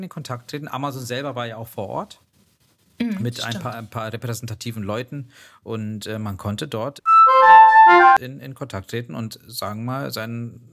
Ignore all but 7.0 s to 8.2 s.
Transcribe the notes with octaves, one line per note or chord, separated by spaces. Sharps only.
E6
C5
A5
A5
F4
G5